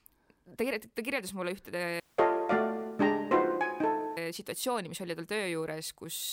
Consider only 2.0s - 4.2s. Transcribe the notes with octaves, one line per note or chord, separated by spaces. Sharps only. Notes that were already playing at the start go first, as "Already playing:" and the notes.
F4 G4 A4 C#5 D#5 F5
A3 F#4 D5 F5
G#3 D4 G4 A#5
D#4 F4 F#4 B4 C5
G#5
D#4 A4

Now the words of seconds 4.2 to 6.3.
situatsiooni, mis oli tal töö juures, kus